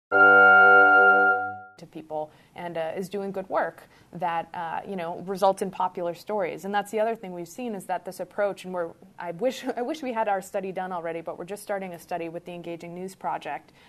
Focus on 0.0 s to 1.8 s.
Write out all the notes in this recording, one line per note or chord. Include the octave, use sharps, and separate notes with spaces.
G2 F#5 F6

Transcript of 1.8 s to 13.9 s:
to people and uh, is doing good work that uh, you know results in popular stories. And that's the other thing we've seen is that this approach, and we're I wish I wish we had our study done already, but we're just starting a study with the Engaging News Project